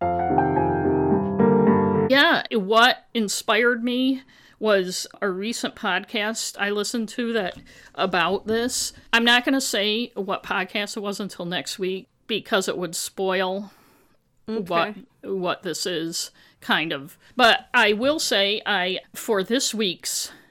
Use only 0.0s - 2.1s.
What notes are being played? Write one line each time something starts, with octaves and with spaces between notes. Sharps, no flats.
F2 F5
F#5
C3 D#3
G5
F2 G#5
C3 D#3
G2
D3 G3 A#3
G2
D3